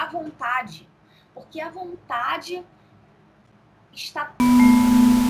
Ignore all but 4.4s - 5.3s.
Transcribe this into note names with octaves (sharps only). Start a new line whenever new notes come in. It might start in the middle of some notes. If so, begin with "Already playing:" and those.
Already playing: B3
A3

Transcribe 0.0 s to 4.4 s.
vontade. Porque a vontade está